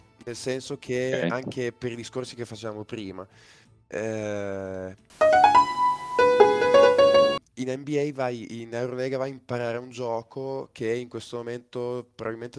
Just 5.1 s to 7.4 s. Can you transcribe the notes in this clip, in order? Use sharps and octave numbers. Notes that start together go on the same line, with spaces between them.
D#5
F#5
G#5
B5
B4
G#4
B4
C#5
B4
C#5
C#5